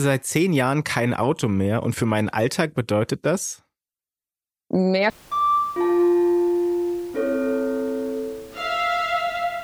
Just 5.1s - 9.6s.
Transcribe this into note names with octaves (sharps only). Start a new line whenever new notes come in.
D6
F4 A5
C4 E4 A4 C#5
E5 F5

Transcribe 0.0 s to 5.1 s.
seit zehn Jahren kein Auto mehr und für meinen Alltag bedeutet das? Mehr